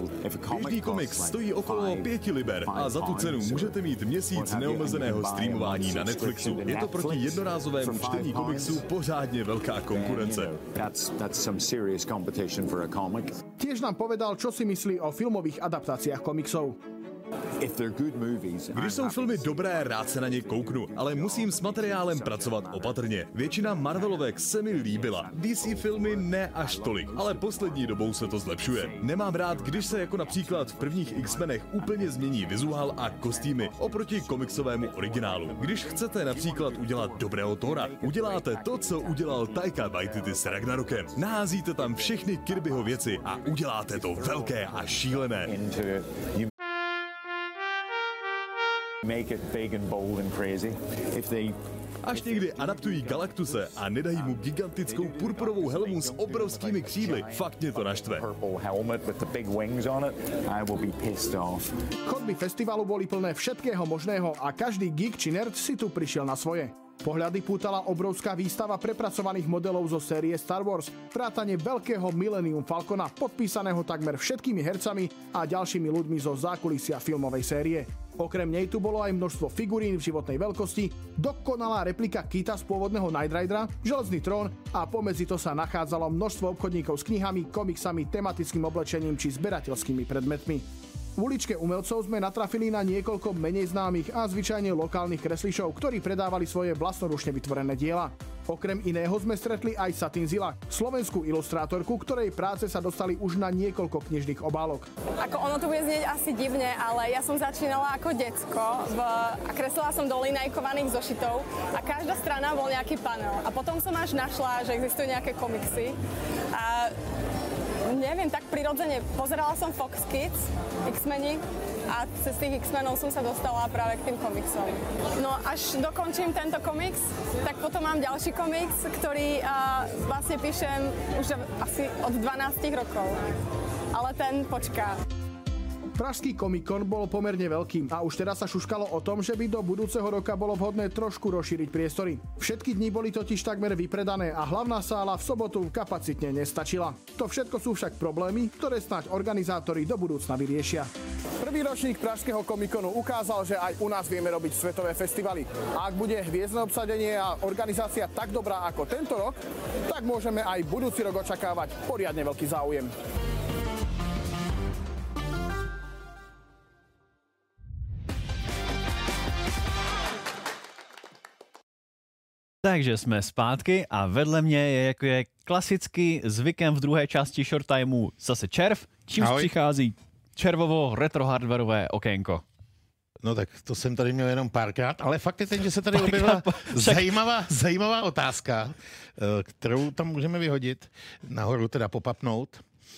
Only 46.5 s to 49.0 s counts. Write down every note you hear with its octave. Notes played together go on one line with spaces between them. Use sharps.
F4
F4
G4
A#4
G4
A#4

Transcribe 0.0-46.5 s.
Každý komiks stojí okolo 5 liber a za tu cenu můžete mít měsíc neomezeného streamování na Netflixu. Je to proti jednorázovému čtení komiksu pořádně velká konkurence. Tiež nám povedal, čo si myslí o filmových adaptáciách komiksov. Když jsou filmy dobré, rád se na ně kouknu, ale musím s materiálem pracovat opatrně. Většina Marvelovek se mi líbila. DC filmy ne až tolik, ale poslední dobou se to zlepšuje. Nemám rád, když se jako například v prvních X-menech úplně změní vizuál a kostýmy oproti komiksovému originálu. Když chcete například udělat dobrého Tora, uděláte to, co udělal Taika Waititi s Ragnarokem. Naházíte tam všechny Kirbyho věci a uděláte to velké a šílené